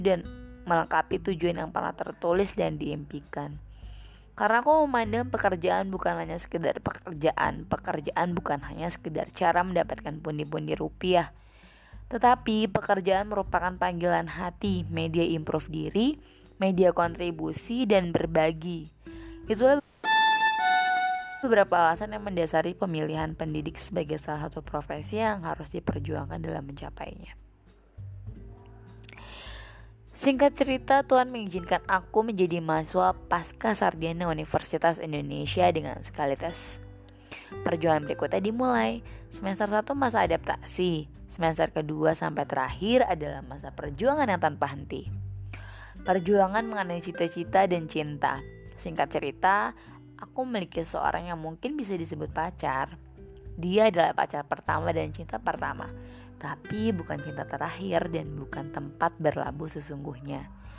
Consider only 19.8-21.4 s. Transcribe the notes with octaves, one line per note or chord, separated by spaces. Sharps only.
A5
F#5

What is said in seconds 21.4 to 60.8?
beberapa alasan yang mendasari pemilihan pendidik sebagai salah satu profesi yang harus diperjuangkan dalam mencapainya. Singkat cerita, Tuhan mengizinkan aku menjadi mahasiswa pasca sarjana Universitas Indonesia dengan sekali tes. Perjuangan berikutnya dimulai. Semester 1 masa adaptasi, semester kedua sampai terakhir adalah masa perjuangan yang tanpa henti. Perjuangan mengenai cita-cita dan cinta. Singkat cerita, aku memiliki seorang yang mungkin bisa disebut pacar. Dia adalah pacar pertama dan cinta pertama, tapi bukan cinta terakhir dan bukan tempat berlabuh sesungguhnya.